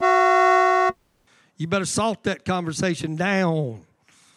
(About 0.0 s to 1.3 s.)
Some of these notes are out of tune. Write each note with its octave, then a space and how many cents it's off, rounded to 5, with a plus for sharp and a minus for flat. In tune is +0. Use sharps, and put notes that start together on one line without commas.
F#4 +0 F5 -45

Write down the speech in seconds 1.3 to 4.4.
You better salt that conversation down.